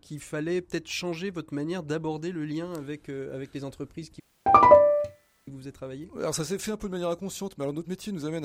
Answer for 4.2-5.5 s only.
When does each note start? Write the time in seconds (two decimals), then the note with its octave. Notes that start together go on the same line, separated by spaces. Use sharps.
4.46 G5
4.54 D6
4.63 B5
4.71 D5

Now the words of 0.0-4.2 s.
qu'il fallait peut-être changer votre manière d'aborder le lien avec euh, avec les entreprises qui